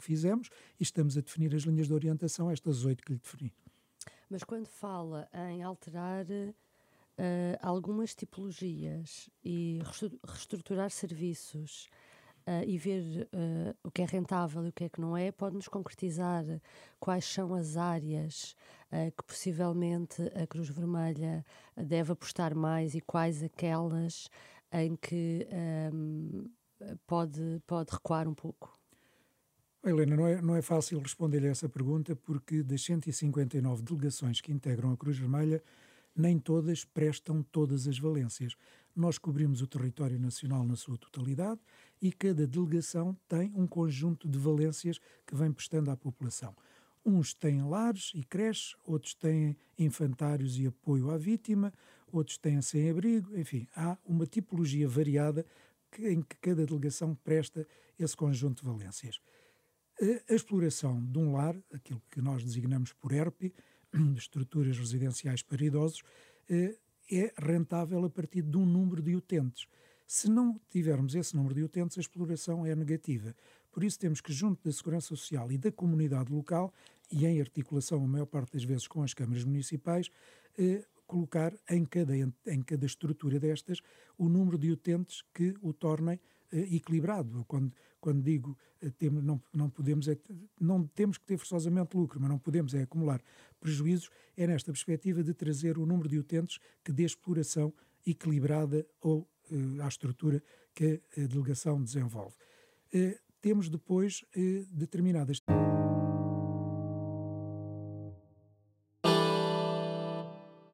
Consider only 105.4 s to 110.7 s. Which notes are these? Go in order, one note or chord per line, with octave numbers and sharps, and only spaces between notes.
G#2 D#3 D4
E3 G3 D4 E4 A4 B4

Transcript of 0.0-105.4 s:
fizemos e estamos a definir as linhas de orientação, estas oito que lhe defini. Mas quando fala em alterar uh, algumas tipologias e reestruturar serviços uh, e ver uh, o que é rentável e o que é que não é, pode-nos concretizar quais são as áreas que possivelmente a Cruz Vermelha deve apostar mais e quais aquelas em que um, pode, pode recuar um pouco? Helena, não é, não é fácil responder-lhe essa pergunta porque das 159 delegações que integram a Cruz Vermelha, nem todas prestam todas as valências. Nós cobrimos o território nacional na sua totalidade e cada delegação tem um conjunto de valências que vem prestando à população. Uns têm lares e creches, outros têm infantários e apoio à vítima, outros têm sem-abrigo, enfim, há uma tipologia variada em que cada delegação presta esse conjunto de valências. A exploração de um lar, aquilo que nós designamos por ERP, estruturas residenciais para idosos, eh, é rentável a partir de um número de utentes. Se não tivermos esse número de utentes, a exploração é negativa. Por isso temos que, junto da Segurança Social e da comunidade local, e em articulação a maior parte das vezes com as câmaras municipais, eh, colocar em cada, em cada estrutura destas o número de utentes que o tornem equilibrado. Quando, quando digo eh, não, não podemos é, não temos que ter forçosamente lucro, mas não podemos é acumular prejuízos, é nesta perspectiva de trazer o número de utentes que dê exploração equilibrada ou eh, à estrutura que a delegação desenvolve. Eh, temos depois eh, determinadas